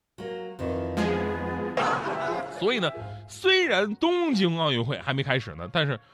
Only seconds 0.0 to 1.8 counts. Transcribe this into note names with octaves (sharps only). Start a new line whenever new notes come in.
F#3 A#3
F2 D#3 E3
F3 G#3 B3 G#4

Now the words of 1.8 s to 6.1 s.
所以呢，虽然东京奥运会还没开始呢，但是